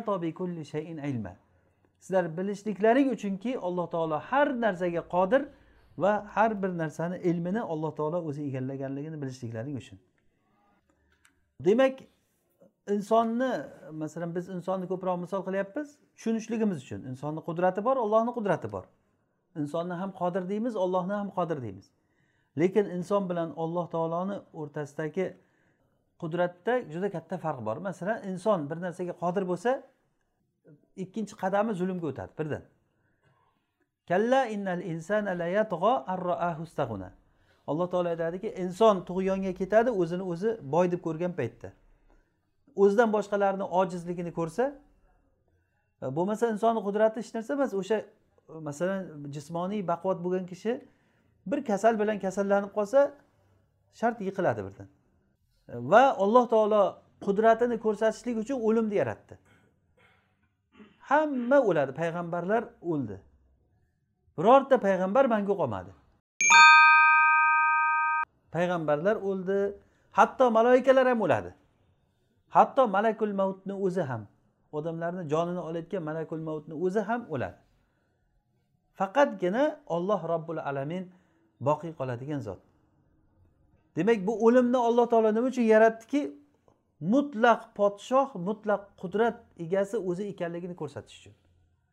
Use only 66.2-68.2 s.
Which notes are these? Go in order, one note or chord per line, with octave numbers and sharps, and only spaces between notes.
D7
A#5 D#6 G6 D#7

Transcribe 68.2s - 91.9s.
payg'ambarlar o'ldi. Hatto maloikalar ham o'ladi. Hatto malakul mavtni o'zi ham odamlarni jonini olayotgan malakul mavtni o'zi ham o'ladi. Faqatgina olloh robbul alamin boqiy qoladigan zot. Demak bu o'limni alloh taolo nima uchun yaratdiki? Mutlaq podshoh mutlaq qudrat egasi o'zi ekanligini ko'rsatish uchun.